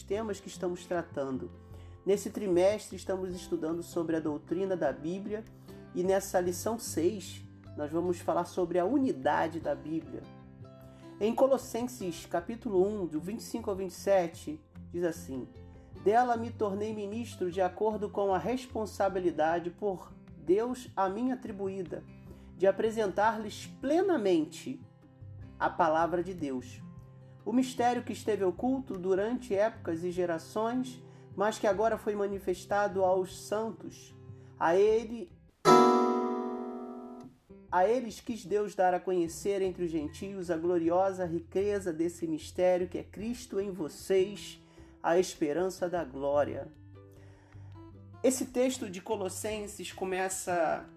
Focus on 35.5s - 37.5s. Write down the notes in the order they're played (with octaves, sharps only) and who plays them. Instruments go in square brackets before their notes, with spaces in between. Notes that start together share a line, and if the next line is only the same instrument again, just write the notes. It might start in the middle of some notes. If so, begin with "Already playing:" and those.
[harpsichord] A#3 B3 D4 E4 F#4 G#4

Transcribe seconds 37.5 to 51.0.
a eles quis Deus dar a conhecer entre os gentios a gloriosa riqueza desse mistério que é Cristo em vocês, a esperança da glória. Esse texto de Colossenses começa